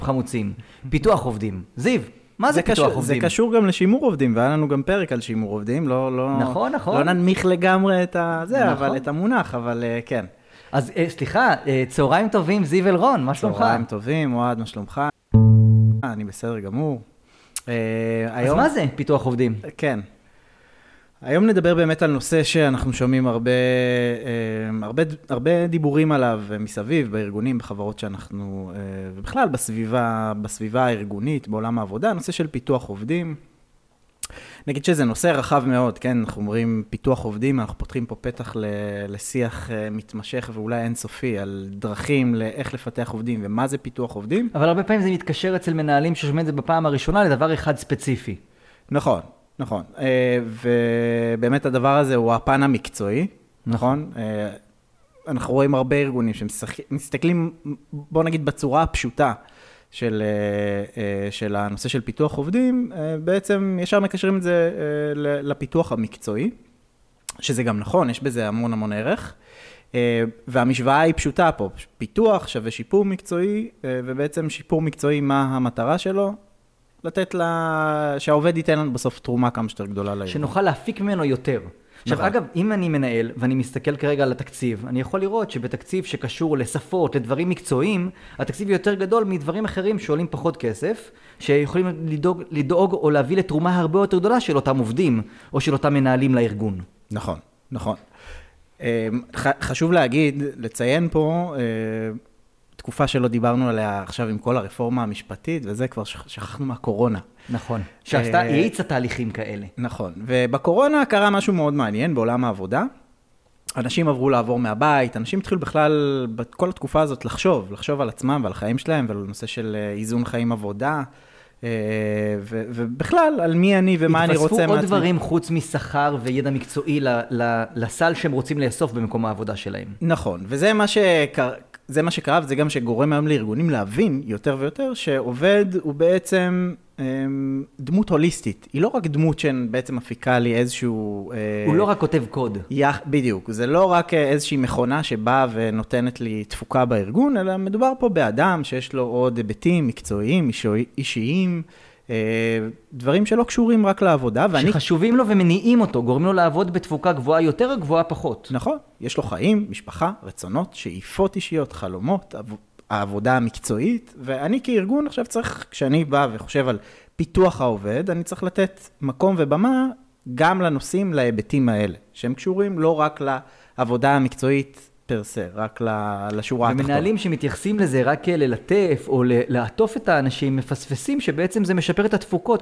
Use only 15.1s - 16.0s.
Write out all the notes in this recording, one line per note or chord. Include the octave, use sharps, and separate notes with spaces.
A2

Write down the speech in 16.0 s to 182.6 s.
אני בסדר גמור. אז מה זה פיתוח עובדים? כן. היום נדבר באמת על נושא שאנחנו שומעים הרבה, אה, הרבה, הרבה דיבורים עליו מסביב, בארגונים, בחברות שאנחנו, אה, ובכלל בסביבה, בסביבה הארגונית, בעולם העבודה, נושא של פיתוח עובדים. נגיד שזה נושא רחב מאוד, כן? אנחנו אומרים פיתוח עובדים, אנחנו פותחים פה פתח לשיח אה, מתמשך ואולי אינסופי על דרכים לאיך לפתח עובדים ומה זה פיתוח עובדים. אבל הרבה פעמים זה מתקשר אצל מנהלים ששומעים את זה בפעם הראשונה לדבר אחד ספציפי. נכון, נכון. אה, ובאמת הדבר הזה הוא הפן המקצועי, נכון? אה, אנחנו רואים הרבה ארגונים שמסתכלים, בוא נגיד בצורה הפשוטה של, אה, של הנושא של פיתוח עובדים, בעצם ישר מקשרים את זה לפיתוח המקצועי, שזה גם נכון, יש בזה המון המון ערך. והמשוואה היא פשוטה פה, פיתוח שווה שיפור מקצועי, ובעצם שיפור מקצועי, מה המטרה שלו? לתת לה, שהעובד ייתן לנו בסוף תרומה כמה שיותר גדולה לארגון. שנוכל להפיק ממנו יותר. עכשיו, נכון. אגב, אם אני מנהל ואני מסתכל כרגע על התקציב, אני יכול לראות שבתקציב שקשור לשפות, לדברים מקצועיים, התקציב יותר גדול מדברים אחרים שעולים פחות כסף, שיכולים לדאוג, לדאוג או להביא לתרומה הרבה יותר גדולה של אותם עובדים, או של אותם מנהלים לארגון. נכון, נכון. ח- חשוב להגיד, לציין פה, אה, תקופה שלא דיברנו עליה עכשיו עם כל הרפורמה המשפטית, וזה כבר שכ- שכחנו מהקורונה. נכון. שעשתה, אה, האיצה תהליכים כאלה. נכון, ובקורונה קרה משהו מאוד מעניין בעולם העבודה. אנשים עברו לעבור מהבית, אנשים התחילו בכלל, בכל התקופה הזאת, לחשוב, לחשוב על עצמם ועל החיים שלהם ועל נושא של אה, איזון חיים עבודה, אה, ו- ובכלל, על מי אני ומה אני רוצה התווספו עוד מעצמי. דברים חוץ משכר וידע מקצועי ל- ל- לסל שהם רוצים לאסוף במקום העבודה שלהם. נכון, וזה מה, שקר... זה מה שקרה, וזה גם שגורם היום לארגונים להבין יותר ויותר שעובד הוא בעצם אמ, דמות הוליסטית. היא לא רק דמות שבעצם מפיקה לי איזשהו... אה, הוא לא רק כותב קוד. יח... בדיוק, זה לא רק אה, איזושהי מכונה שבאה ונותנת לי תפוקה בארגון, אלא מדובר פה באדם שיש לו עוד היבטים מקצועיים, אישיים, דברים שלא קשורים רק לעבודה, ואני... שחשובים לו ומניעים אותו, גורמים לו לעבוד בתפוקה גבוהה יותר או גבוהה פחות. נכון, יש לו חיים, משפחה, רצונות, שאיפות אישיות, חלומות, עב... העבודה המקצועית, ואני כארגון עכשיו צריך, כשאני בא וחושב על פיתוח העובד, אני צריך לתת מקום ובמה גם לנושאים, להיבטים האלה, שהם קשורים לא רק לעבודה המקצועית פר סה, רק לשורה התחתונה. ומנהלים שמתייחסים לזה רק ללטף או לעטוף את האנשים, מפספסים שבעצם זה משפר את התפוקות,